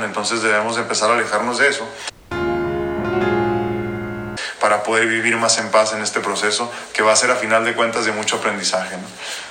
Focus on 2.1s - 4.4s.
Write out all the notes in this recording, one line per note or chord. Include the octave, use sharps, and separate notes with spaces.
D#2 C#3 G#3 F4
D#2 C#3 G#3
A#1 G#2 F#3
F4
F#4
F4 G#4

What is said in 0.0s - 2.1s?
Entonces debemos empezar a alejarnos de eso